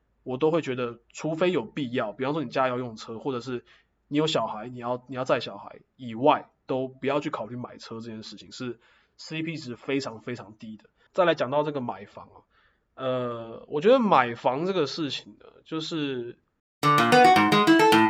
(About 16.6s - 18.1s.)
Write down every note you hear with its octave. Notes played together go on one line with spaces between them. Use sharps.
D3
A#2
B3
F#4
G#2
G#3
E4
A4
A2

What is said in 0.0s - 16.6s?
我都会觉得，除非有必要，比方说你家要用车，或者是你有小孩，你要你要带小孩以外，都不要去考虑买车这件事情，是 CP 值非常非常低的。再来讲到这个买房啊，呃，我觉得买房这个事情呢，就是